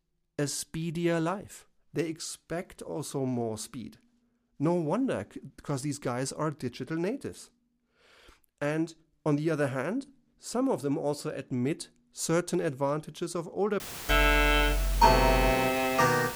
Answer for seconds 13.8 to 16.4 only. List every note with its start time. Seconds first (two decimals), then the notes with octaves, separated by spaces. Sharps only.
14.09 F#1 D3 E5
15.01 B1 C3 A3 A5 A#5 C#6
15.99 B2 D#3 A#3 D6